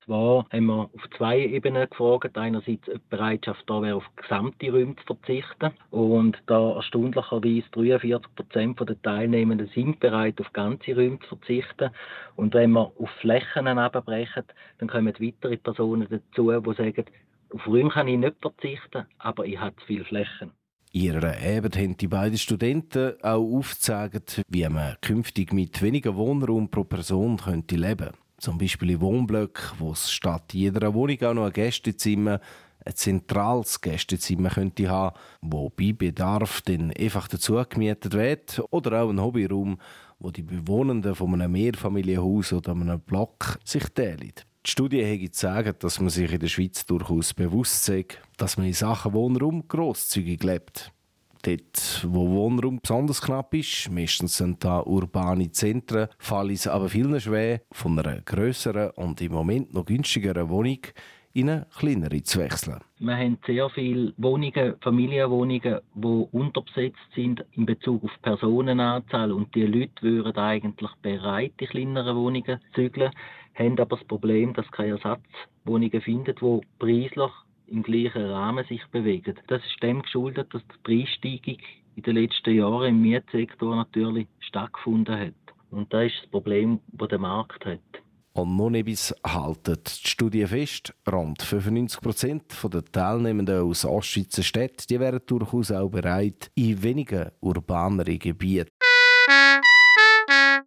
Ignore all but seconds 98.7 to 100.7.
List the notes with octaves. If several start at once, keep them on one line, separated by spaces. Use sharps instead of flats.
B4
C#4
B5
A4
C#4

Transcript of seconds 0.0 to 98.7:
zwar haben wir auf zwei Ebenen gefragt. Einerseits die Bereitschaft da wäre, auf gesamte Räume zu verzichten. Und da erstaunlicherweise 43 Prozent der Teilnehmenden sind bereit, auf ganze Räume zu verzichten. Und wenn wir auf Flächen abbrechen, dann kommen weitere Personen dazu, die sagen, auf Räume kann ich nicht verzichten, aber ich habe zu viele Flächen. Ihrer Arbeit haben die beiden Studenten auch aufgezeigt, wie man künftig mit weniger Wohnraum pro Person könnte leben könnte. Zum Beispiel in Wohnblöcken, wo es statt jeder Wohnung auch noch ein Gästezimmer, ein zentrales Gästezimmer könnte haben, wo bei Bedarf dann einfach dazu gemietet wird. Oder auch ein Hobbyraum, wo die Bewohnenden von einem Mehrfamilienhaus oder einem Block sich teilen. Die Studie hat gezeigt, dass man sich in der Schweiz durchaus bewusst ist, dass man in Sachen Wohnraum grosszügig lebt. Dort, wo Wohnraum besonders knapp ist, meistens sind da urbane Zentren, fällt es aber vielen schwer, von einer grösseren und im Moment noch günstigeren Wohnung in eine kleinere zu wechseln. Wir haben sehr viele Wohnungen, Familienwohnungen, die unterbesetzt sind in Bezug auf Personenanzahl und die Leute wären eigentlich bereit, die kleineren Wohnungen zu zügeln haben aber das Problem, dass keine Ersatzwohnungen finden, die preislich im gleichen Rahmen sich bewegen. Das ist dem geschuldet, dass die Preissteigung in den letzten Jahren im Mietsektor natürlich stattgefunden hat. Und das ist das Problem, das der Markt hat. Und noch etwas halten die Studie fest. Rund 95% der Teilnehmenden aus Ostschweizer Städten wären durchaus auch bereit, in weniger urbanere Gebiete